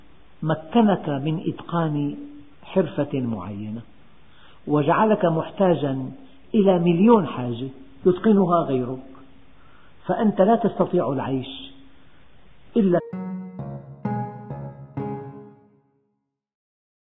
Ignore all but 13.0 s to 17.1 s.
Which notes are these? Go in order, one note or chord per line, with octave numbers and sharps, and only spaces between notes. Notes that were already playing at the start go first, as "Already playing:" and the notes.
Already playing: A#4
F#3
C#2
B2 G#3
C#2
C#3 G#3